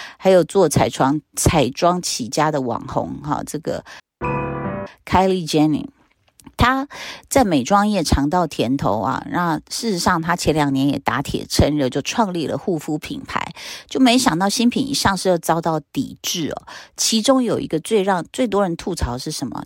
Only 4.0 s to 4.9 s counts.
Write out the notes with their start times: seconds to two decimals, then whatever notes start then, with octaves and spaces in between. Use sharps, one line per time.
4.21 D1 C#2 B4 B5 D6 D#7
4.64 G2